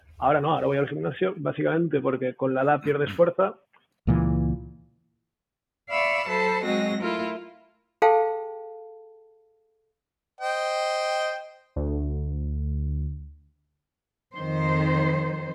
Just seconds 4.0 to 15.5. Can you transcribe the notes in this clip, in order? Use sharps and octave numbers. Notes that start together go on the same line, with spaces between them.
C#2 A#2 E3
D5 E5 F5 B5 C#6 E6
F#3 A4 C5 A5 B5
F#3 G#3 C4 F#4 D#5 A#6
A3 E4 F4 A#4
G#4 A4 C5 F5 G5 A5
C5 D#5 G5
D2
F2 D#3 C5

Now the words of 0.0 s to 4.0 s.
Ahora no, ahora voy al gimnasio básicamente porque con la edad pierdes fuerza.